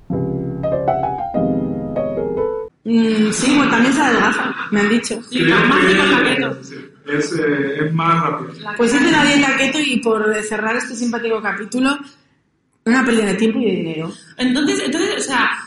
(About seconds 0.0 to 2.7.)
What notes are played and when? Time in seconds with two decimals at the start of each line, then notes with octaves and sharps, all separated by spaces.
0.10 C#2 C3 F3
0.63 D#5
0.72 C5 D5
0.88 E5 F#5
1.03 F#5 G#5
1.18 F5 G5
1.34 F2 C3 D#3 G#3 B3 D#5 F5
1.96 C#5 D#5
2.17 G#4 A#4
2.37 A4 B4